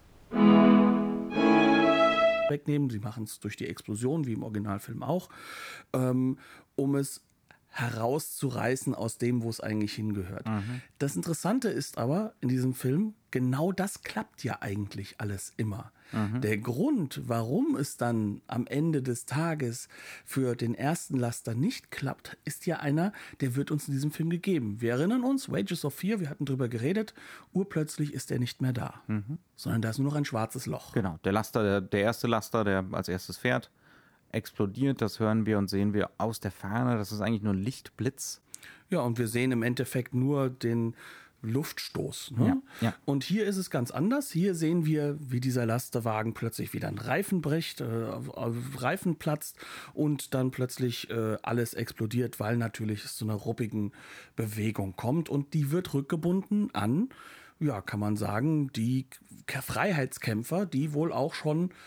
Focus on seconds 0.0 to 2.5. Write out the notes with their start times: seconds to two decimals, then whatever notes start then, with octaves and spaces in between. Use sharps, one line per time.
0.33 E3 G#3 B3
1.31 D#3 A3 C#4 E4 G#5
1.81 E5